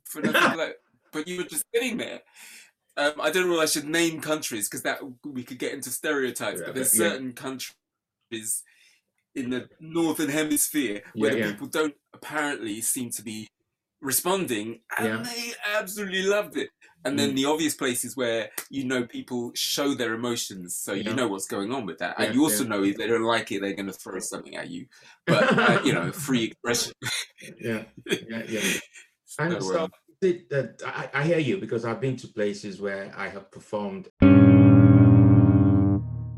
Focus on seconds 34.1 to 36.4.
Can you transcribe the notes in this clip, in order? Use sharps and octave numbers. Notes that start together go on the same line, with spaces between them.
E2 G2 A#2 D#3 C#4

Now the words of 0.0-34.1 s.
like, but you were just sitting there. Um, I don't know if I should name countries because that we could get into stereotypes. Yeah, but there's yeah. certain countries in the northern hemisphere where yeah, yeah. people don't apparently seem to be responding and they absolutely loved it and then mm. the obvious places where you know people show their emotions so you know what's going on with that and you also know if they don't like it they're going to throw something at you but uh, you know free expression yeah yeah yeah and so, it, uh, I, I hear you because i've been to places where i have performed